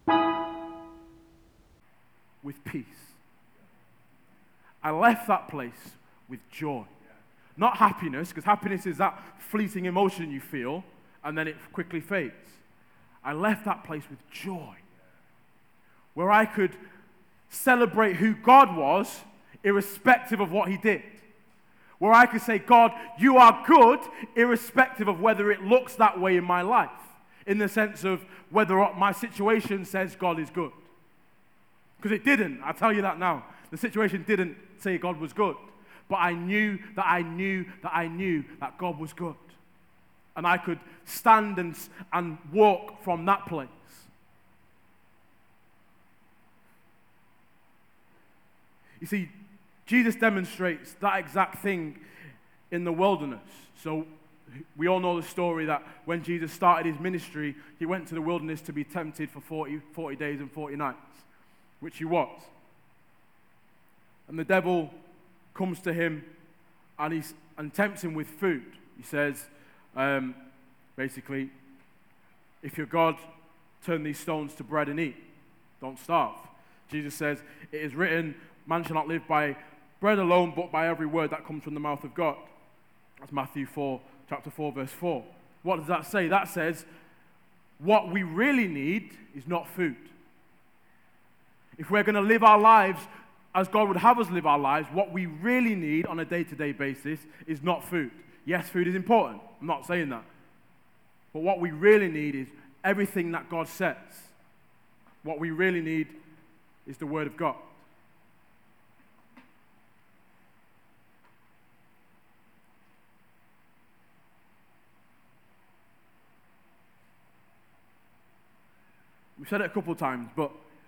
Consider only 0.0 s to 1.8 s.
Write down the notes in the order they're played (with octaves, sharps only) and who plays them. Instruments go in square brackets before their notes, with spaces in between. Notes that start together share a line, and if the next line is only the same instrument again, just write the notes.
[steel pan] E4 G#5 B5 D#6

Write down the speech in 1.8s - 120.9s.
with peace. I left that place with joy. Not happiness, because happiness is that fleeting emotion you feel and then it quickly fades. I left that place with joy, where I could celebrate who God was, irrespective of what he did. Where I could say, God, you are good, irrespective of whether it looks that way in my life, in the sense of whether my situation says God is good. Because it didn't, i tell you that now. The situation didn't say God was good, but I knew that I knew that I knew that God was good. And I could stand and, and walk from that place. You see, Jesus demonstrates that exact thing in the wilderness. So we all know the story that when Jesus started his ministry, he went to the wilderness to be tempted for 40, 40 days and 40 nights, which he was. And the devil comes to him and, he's, and tempts him with food. He says, um, basically, if you're God, turn these stones to bread and eat. Don't starve. Jesus says, It is written, man shall not live by bread alone, but by every word that comes from the mouth of God. That's Matthew 4, chapter 4, verse 4. What does that say? That says, what we really need is not food. If we're going to live our lives as God would have us live our lives, what we really need on a day to day basis is not food. Yes, food is important. I'm not saying that. But what we really need is everything that God says. What we really need is the Word of God. We've said it a couple of times, but